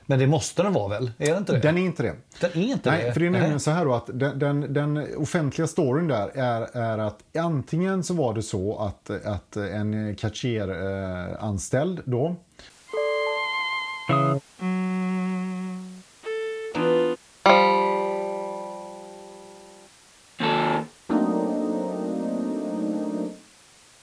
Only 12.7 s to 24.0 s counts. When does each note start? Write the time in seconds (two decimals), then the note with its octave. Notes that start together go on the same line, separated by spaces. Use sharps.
12.93 A4 D5 C6
13.26 A5
14.09 C#3 E3 E5 D#6
14.60 F#3
16.24 A4
16.74 E3 B3 D4 D#4 F4
17.46 F3 G3
20.40 D#2 A4
21.09 F#3 A3 A#3 C4 D4 D#4